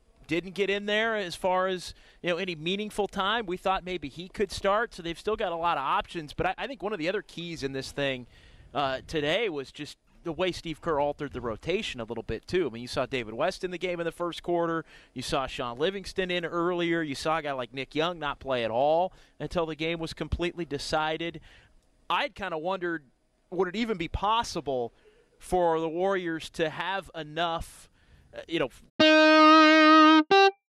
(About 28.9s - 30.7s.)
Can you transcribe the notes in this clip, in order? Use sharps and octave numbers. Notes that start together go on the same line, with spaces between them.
D#4
G4